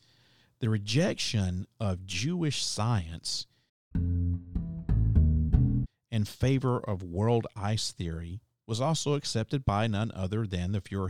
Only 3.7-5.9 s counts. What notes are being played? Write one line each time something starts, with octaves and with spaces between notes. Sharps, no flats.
F2
E3
A1
D#2
E1 C#4